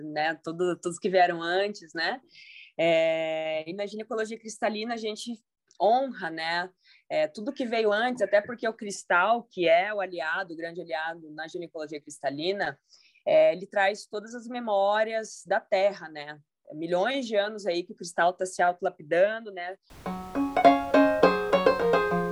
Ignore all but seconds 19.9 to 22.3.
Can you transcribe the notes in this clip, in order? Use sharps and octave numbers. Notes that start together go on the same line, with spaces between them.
F#3
C#4
F#5
C#4 C#5 F5
C#4 C5 D#5
F#3 G#4 C5
F#3 C#5
C5
F3 A#4
G#4 C5
F3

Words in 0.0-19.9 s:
né, tudo, todos que vieram antes, né? É, e na ginecologia cristalina a gente honra, né? É, tudo que veio antes, até porque o cristal, que é o aliado, o grande aliado na ginecologia cristalina, é, ele traz todas as memórias da Terra, né? Milhões de anos aí que o cristal está se autolapidando, né?